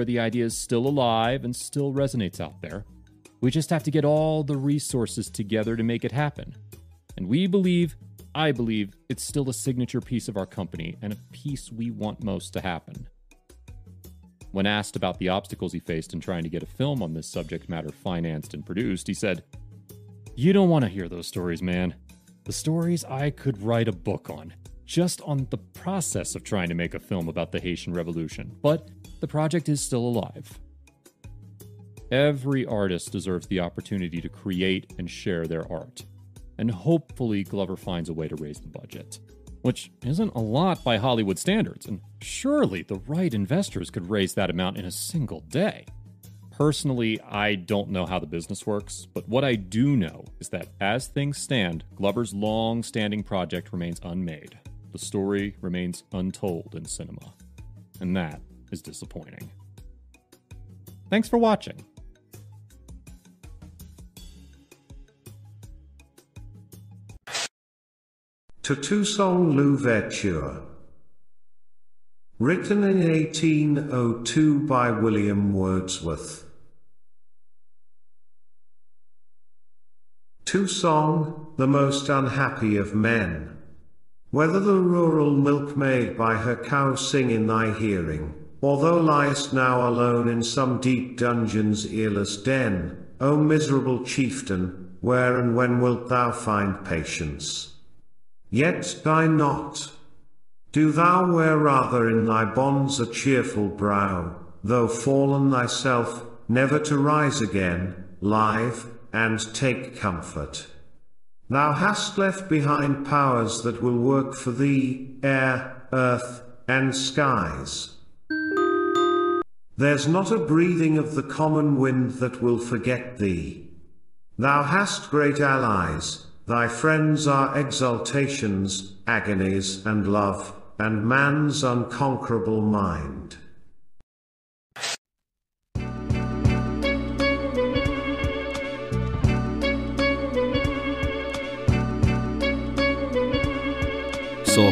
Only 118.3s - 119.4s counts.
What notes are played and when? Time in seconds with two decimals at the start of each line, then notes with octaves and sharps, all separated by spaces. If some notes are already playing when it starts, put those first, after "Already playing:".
Already playing: D#4 G6
118.51 G4
118.57 F4 D#6
118.95 F4 D#6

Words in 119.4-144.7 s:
There's not a breathing of the common wind that will forget thee. Thou hast great allies, thy friends are exaltations, agonies, and love and man's unconquerable mind. So